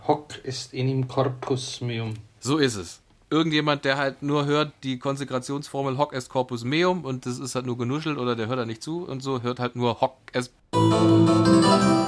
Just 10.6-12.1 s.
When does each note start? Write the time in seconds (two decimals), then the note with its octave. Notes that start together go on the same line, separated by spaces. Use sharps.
10.73 A1 B4
10.91 A2 F3 A3
11.09 A1
11.27 A2 F3 A3
11.45 C2 C5
11.53 C#5
11.62 B2 G3 B3 D5
11.71 E5
11.80 C2 G5